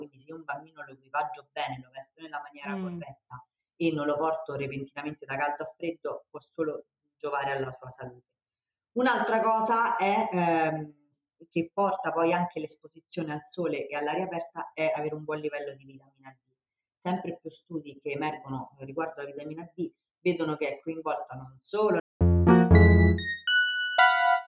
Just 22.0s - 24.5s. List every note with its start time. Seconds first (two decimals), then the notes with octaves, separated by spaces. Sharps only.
22.21 F2
22.47 F3 A#3 F#4
22.71 F2 E3 G#3 B6
23.18 A#6
23.47 F#6
23.98 F5 F#5 B5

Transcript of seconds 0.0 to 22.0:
Quindi, se un bambino lo equipaggio bene, lo vesto nella maniera mm. corretta e non lo porto repentinamente da caldo a freddo, può solo giovare alla sua salute. Un'altra cosa è ehm, che porta poi anche l'esposizione al sole e all'aria aperta è avere un buon livello di vitamina D. Sempre più studi che emergono riguardo alla vitamina D vedono che è coinvolta non solo